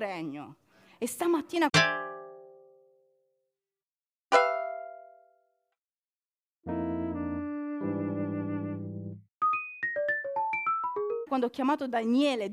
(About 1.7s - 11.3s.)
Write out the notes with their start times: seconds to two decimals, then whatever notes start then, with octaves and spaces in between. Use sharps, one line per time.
1.74 G4 C5 D5 E5 G#5
4.32 G4 B4 E5 F5
6.66 F2 A#3 D#4 E4
7.14 D4
7.81 G#2 E3 G3
9.42 D#6
9.53 D#7
9.83 A#6
9.96 D5
10.09 A6
10.24 C#5
10.36 A5
10.53 D7
10.66 E6
10.84 B5
10.96 G#4
11.10 A#4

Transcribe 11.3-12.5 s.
quando ho chiamato Daniele,